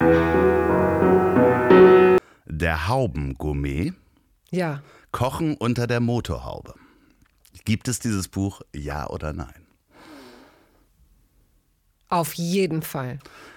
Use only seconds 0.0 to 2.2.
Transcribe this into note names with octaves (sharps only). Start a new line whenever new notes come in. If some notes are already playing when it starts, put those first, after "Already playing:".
E2
F#3
F#1
F#3
B2
F#3